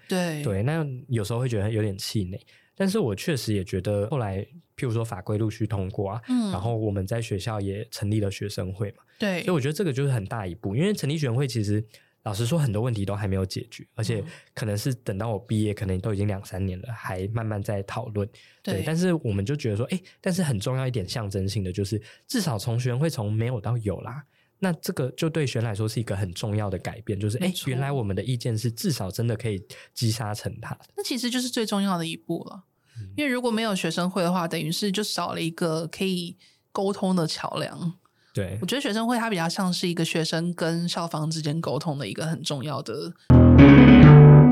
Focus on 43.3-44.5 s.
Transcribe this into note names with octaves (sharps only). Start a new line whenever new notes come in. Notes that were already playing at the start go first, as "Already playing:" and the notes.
Already playing: E2 B2
C#2 C#3 C#4
C#4
B3
B3
D2 D3